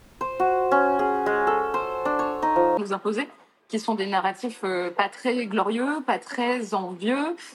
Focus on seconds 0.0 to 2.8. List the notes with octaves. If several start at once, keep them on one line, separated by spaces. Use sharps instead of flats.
C5
F#4
C#4
G#4
G#3
A4
C5
D4
C#5
D#4
F3